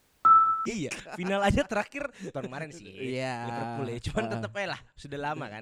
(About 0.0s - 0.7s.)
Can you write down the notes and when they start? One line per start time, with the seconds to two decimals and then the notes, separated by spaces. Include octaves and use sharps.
0.25 E6